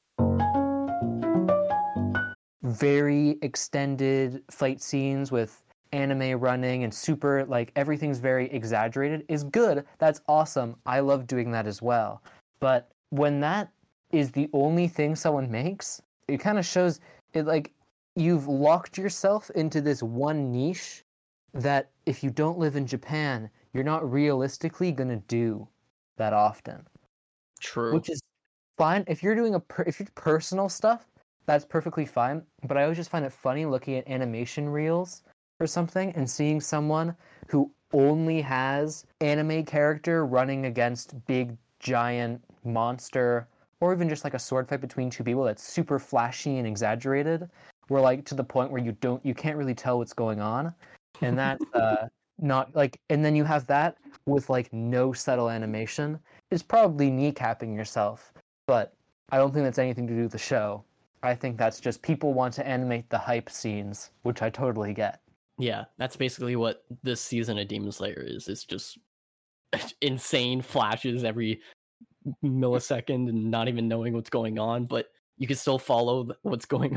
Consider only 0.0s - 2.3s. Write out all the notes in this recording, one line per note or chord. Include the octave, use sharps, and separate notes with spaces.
F#1
G#5
C#4
F5
A#1
E4
F#3
D5
G#5
G1
F#6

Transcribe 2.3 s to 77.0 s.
very extended fight scenes with anime running and super like everything's very exaggerated is good. That's awesome. I love doing that as well. But when that is the only thing someone makes, it kind of shows it like you've locked yourself into this one niche that if you don't live in Japan, you're not realistically going to do that often. True. which is fine. If you're doing a per- if you're personal stuff that's perfectly fine. But i always just find it funny looking at animation reels or something and seeing someone who only has anime character running against big giant monster or even just like a sword fight between two people that's super flashy and exaggerated where like to the point where you don't you can't really tell what's going on. And that's uh not like and then you have that with like no subtle animation. Is probably kneecapping yourself but i don't think that's anything to do with the show. I think that's just people want to animate the hype scenes which i totally get. Yeah, that's basically what this season of Demon Slayer is. It's just insane flashes every millisecond and not even knowing what's going on, but you can still follow what's going